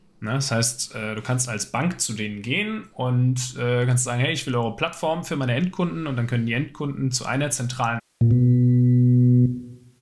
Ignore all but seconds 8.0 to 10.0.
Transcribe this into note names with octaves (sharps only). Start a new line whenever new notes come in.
A#2
B2